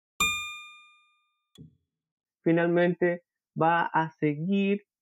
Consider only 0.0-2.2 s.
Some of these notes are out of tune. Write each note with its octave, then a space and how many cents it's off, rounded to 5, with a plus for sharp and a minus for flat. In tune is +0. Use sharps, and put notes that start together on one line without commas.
D6 +45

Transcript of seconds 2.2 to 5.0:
finalmente va a seguir